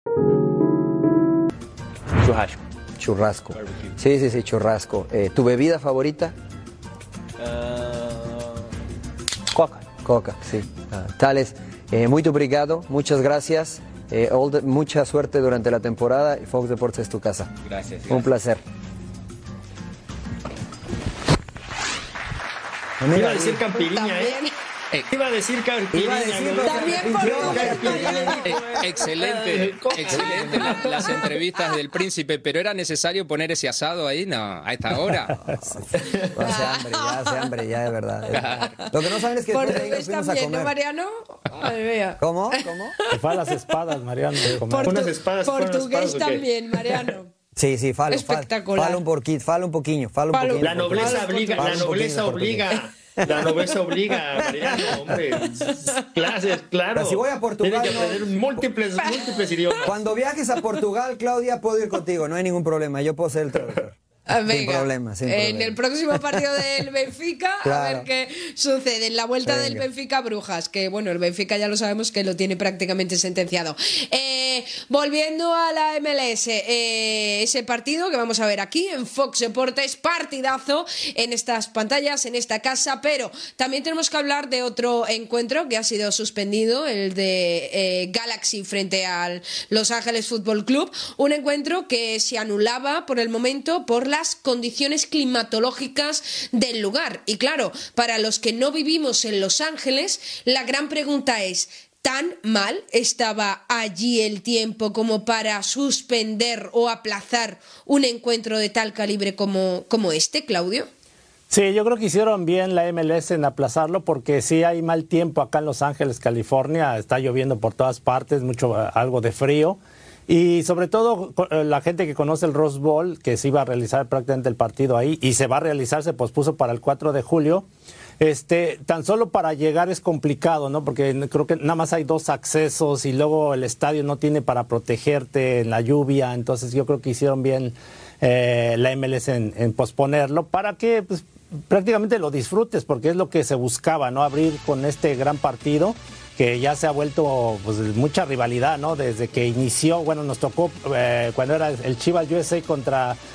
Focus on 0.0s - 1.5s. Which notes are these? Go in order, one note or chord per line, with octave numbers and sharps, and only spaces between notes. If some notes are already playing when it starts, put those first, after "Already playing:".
A#4
D#2 C#3 F#3 G#4
E4
E4